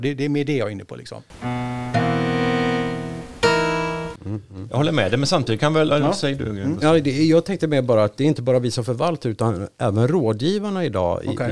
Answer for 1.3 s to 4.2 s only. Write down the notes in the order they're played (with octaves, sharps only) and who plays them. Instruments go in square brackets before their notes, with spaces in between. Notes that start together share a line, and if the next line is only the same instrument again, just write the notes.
[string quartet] B2
[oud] B2 E3 F5 [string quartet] B3 C4 A#4
[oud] E3 D#4 [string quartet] E4 [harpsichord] A#4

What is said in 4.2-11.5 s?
Mm, mm. Jag håller med dig, men samtidigt kan väl, ja. säg du. Mm. Ja, det, jag tänkte mer bara att det är inte bara vi som förvaltar utan även rådgivarna idag okay.